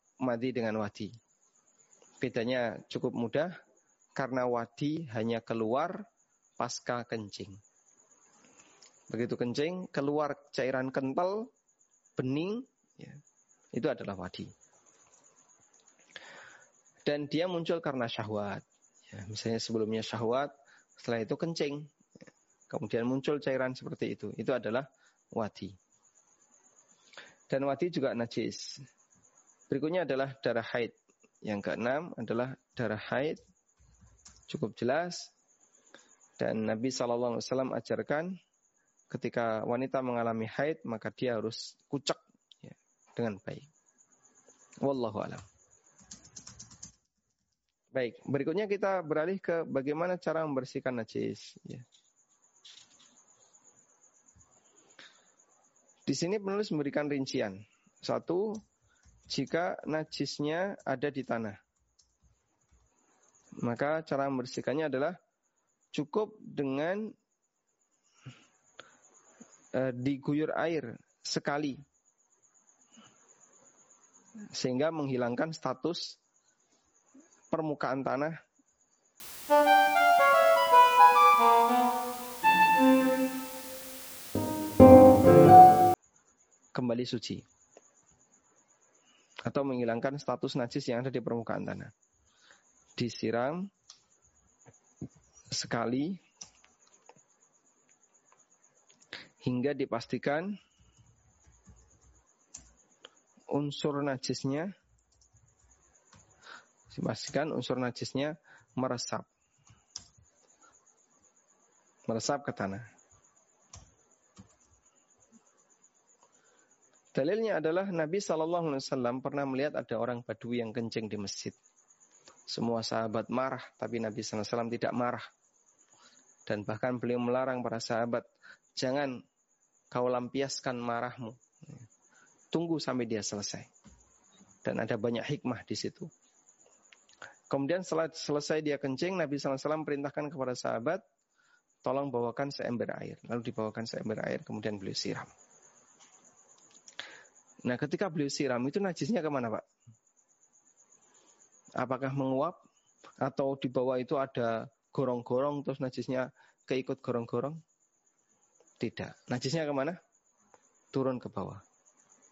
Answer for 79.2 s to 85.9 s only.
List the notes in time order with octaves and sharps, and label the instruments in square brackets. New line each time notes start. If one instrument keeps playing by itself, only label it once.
[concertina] D4
G5
F5
C#5
E5
B5
B4
G#5
D6
A#3
B3
[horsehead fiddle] A5
C4
[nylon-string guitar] D#4
F#2 C4 D4 D#4
D3 D#3 F3
D5 E5 F#5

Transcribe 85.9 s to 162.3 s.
kembali suci. Atau menghilangkan status najis yang ada di permukaan tanah. Disiram sekali hingga dipastikan unsur najisnya dipastikan unsur najisnya meresap meresap ke tanah Dalilnya adalah Nabi Shallallahu Alaihi Wasallam pernah melihat ada orang Badui yang kencing di masjid. Semua sahabat marah, tapi Nabi Wasallam tidak marah. Dan bahkan beliau melarang para sahabat, jangan kau lampiaskan marahmu. Tunggu sampai dia selesai. Dan ada banyak hikmah di situ. Kemudian setelah selesai dia kencing, Nabi Wasallam perintahkan kepada sahabat, tolong bawakan seember air. Lalu dibawakan seember air, kemudian beliau siram. Nah ketika beliau siram itu najisnya ke mana Pak? Apakah menguap? Atau di bawah itu ada gorong-gorong terus najisnya keikut gorong-gorong? Tidak. Najisnya ke mana? Turun ke bawah.